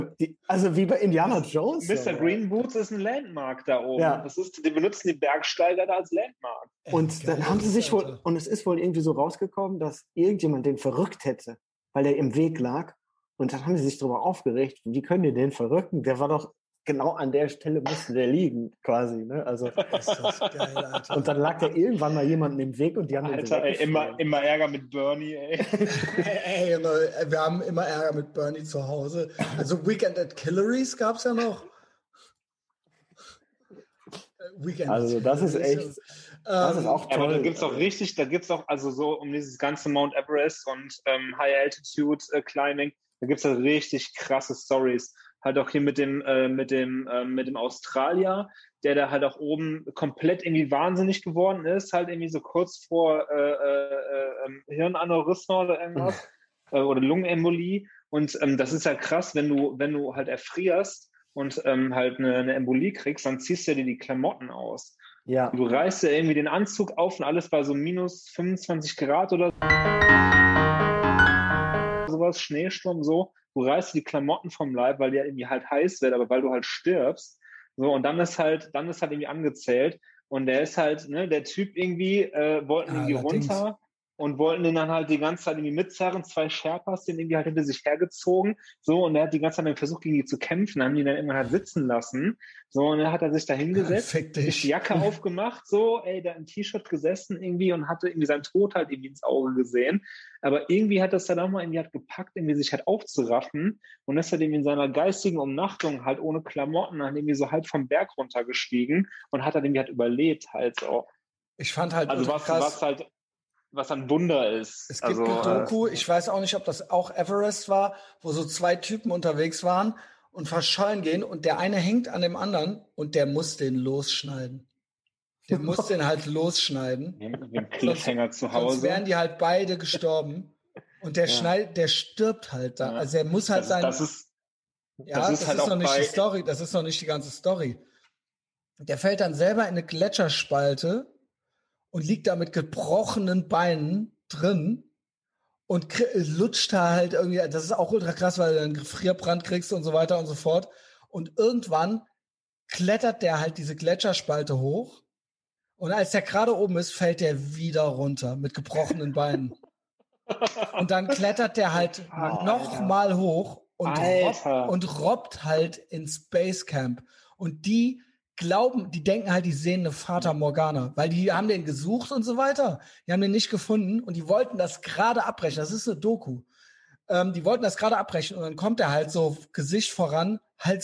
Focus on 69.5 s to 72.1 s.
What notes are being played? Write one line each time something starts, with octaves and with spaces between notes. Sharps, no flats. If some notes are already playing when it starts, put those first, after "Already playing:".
D#3
B6
G#3
A#6
F#2
F#2 A#6
D#3
G#3
F#2
F#6
F#2 G#6
D#3
G#3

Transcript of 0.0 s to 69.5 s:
die, also wie bei Indiana Jones. Mr. Green Boots ist ein Landmark da oben. Ja. Das ist, die benutzen die Bergsteiger da als Landmark. Und dann haben sie sich wohl, und es ist wohl irgendwie so rausgekommen, dass irgendjemand den verrückt hätte, weil der im Weg lag. Und dann haben sie sich darüber aufgeregt, wie können die den verrücken? Der war doch genau an der Stelle musste der liegen, quasi. Ne? Also geil, Alter. und dann lag da irgendwann mal jemanden im Weg und die haben Alter, ey, immer, immer Ärger mit Bernie, ey. ey, ey, wir haben immer Ärger mit Bernie zu Hause. Also Weekend at Killeries gab's ja noch. Weekend also das ist echt, das ist auch toll. Aber da gibt's auch richtig, da gibt's auch also so um dieses ganze Mount Everest und ähm, High Altitude äh, Climbing, da gibt's halt richtig krasse Stories. Halt auch hier mit dem, äh, mit dem, äh, mit dem Australier, der da halt auch oben komplett irgendwie wahnsinnig geworden ist, halt irgendwie so kurz vor äh, äh, äh, Hirnaneurysma oder irgendwas äh, oder Lungenembolie. Und ähm, das ist halt krass, wenn du, wenn du halt erfrierst und ähm, halt eine, eine Embolie kriegst, dann ziehst du dir die Klamotten aus. Ja. Du reißt ja irgendwie den Anzug auf und alles bei so minus 25 Grad oder